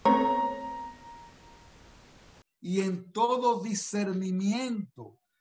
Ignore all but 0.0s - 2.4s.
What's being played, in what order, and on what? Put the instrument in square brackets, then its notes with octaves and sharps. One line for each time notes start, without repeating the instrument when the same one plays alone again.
[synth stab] A3 B3 C4 [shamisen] C#5 [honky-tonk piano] A#5